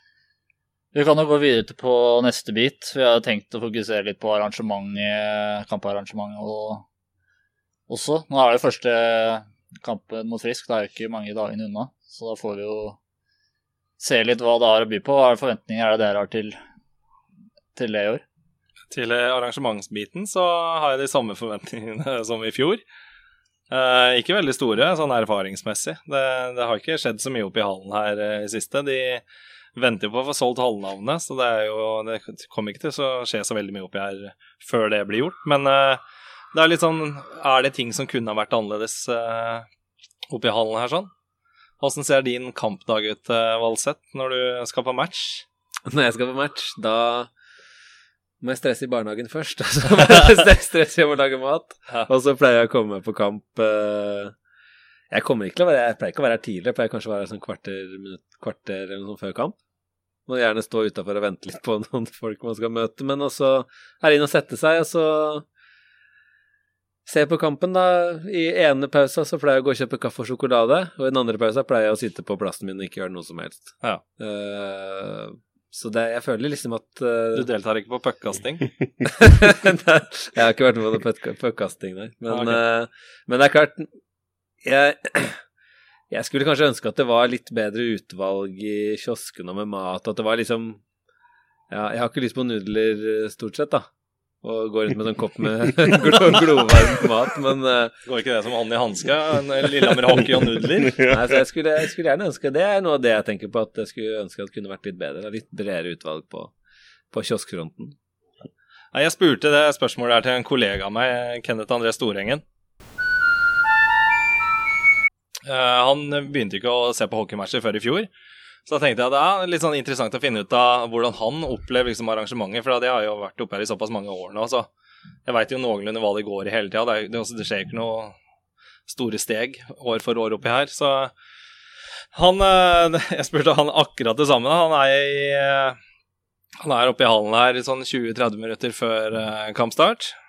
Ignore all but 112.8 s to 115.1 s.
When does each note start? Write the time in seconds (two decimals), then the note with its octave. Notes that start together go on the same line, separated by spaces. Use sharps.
112.98 F#6
113.20 F6
113.64 A5
113.88 A#5
114.10 D7
114.40 E6
114.66 C#7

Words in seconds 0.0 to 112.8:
Vi kan jo gå videre til på neste bit. Vi har tenkt å fokusere litt på arrangementet, kamparrangementet og også. Nå er det første kampen mot Frisk, det er jo ikke mange dagene unna. Så da får vi jo se litt hva det har å by på. Hva er forventninger er det dere har til, til det i år? Til eh, arrangementsbiten så har jeg de samme forventningene som i fjor. Eh, ikke veldig store, sånn erfaringsmessig. Det, det har ikke skjedd så mye oppi i hallen her eh, i siste. De venter jo på å få solgt hallnavnet, så det, det kommer ikke til å skje så veldig mye oppi her før det blir gjort. Men eh, det er litt sånn Er det ting som kunne ha vært annerledes uh, oppi hallen her, sånn? Åssen ser din kampdag ut, uh, Valseth, når du skal på match? Når jeg skal på match, da må jeg stresse i barnehagen først. Og så må jeg stresse hjem og lage mat. Og så pleier jeg å komme meg på kamp eh, Jeg kommer ikke til å være Jeg pleier ikke å være her tidlig. Jeg pleier kanskje å være her sånn kvarter, kvarter eller noe sånt før kamp. Må gjerne stå utafor og vente litt på noen folk man skal møte. Men også er inn og sette seg, og så ser på kampen, da. I ene pausa så pleier jeg å gå og kjøpe kaffe og sjokolade, og i den andre pausa pleier jeg å sitte på plassen min og ikke gjøre noe som helst. Ja. Eh, så det, jeg føler liksom at uh... Du deltar ikke på puckkasting? Jeg har ikke vært med på puck- puckkasting, nei. Men, okay. ok. eh, men det er klart jeg, jeg skulle kanskje ønske at det var litt bedre utvalg i kioskene med mat. At det var liksom Ja, jeg har ikke lyst på nudler, eh, stort sett, da. Og går rundt med en kopp med glovarm mat, men uh, Går ikke det som hånd i hanske? En Lillehammer hockey og nudler? Nei, så jeg skulle, jeg skulle gjerne ønske Det er noe av det jeg tenker på, at jeg skulle ønske at det kunne vært litt bedre. Litt bredere utvalg på, på kioskfronten. Nei, Jeg spurte det spørsmålet her til en kollega av meg, Kenneth André Storengen.